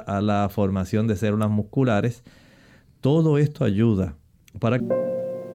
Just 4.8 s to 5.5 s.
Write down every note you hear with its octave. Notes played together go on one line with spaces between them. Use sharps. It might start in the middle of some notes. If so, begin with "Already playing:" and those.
Already playing: A#2 F#3
C5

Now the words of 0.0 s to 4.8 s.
a la formación de células musculares. Todo esto ayuda para